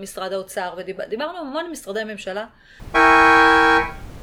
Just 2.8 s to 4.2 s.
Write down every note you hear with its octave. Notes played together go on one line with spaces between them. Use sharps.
E4 A#4 E5 G5 G#5 C#6